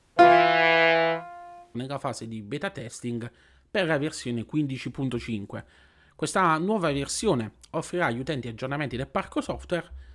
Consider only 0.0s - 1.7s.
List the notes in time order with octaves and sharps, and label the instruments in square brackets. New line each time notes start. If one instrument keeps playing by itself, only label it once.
[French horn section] E3 [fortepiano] F4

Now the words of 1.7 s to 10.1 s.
nella fase di beta testing per la versione 15.5. Questa nuova versione offrirà agli utenti aggiornamenti del parco software,